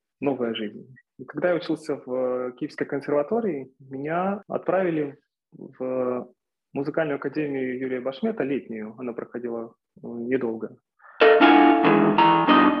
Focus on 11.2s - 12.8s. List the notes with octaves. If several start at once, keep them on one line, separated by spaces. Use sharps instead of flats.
A4 A#4 D#5 F5
D4 E4 F4 F5 F#5 G#5
F#2 D#3 E3 G#3
E3 A#5
G2 B2 D4 D#4 D#5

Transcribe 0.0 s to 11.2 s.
новая жизнь. Когда я учился в Киевской консерватории, меня отправили в музыкальную академию Юрия Башмета, летнюю, она проходила ну, недолго,